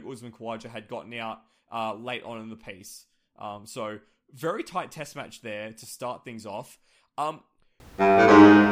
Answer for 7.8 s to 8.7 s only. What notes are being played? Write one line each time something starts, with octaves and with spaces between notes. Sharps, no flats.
G2
A2
G#2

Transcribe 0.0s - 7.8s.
Usman Khawaja had gotten out uh, late on in the piece. Um, so very tight test match there to start things off. Um,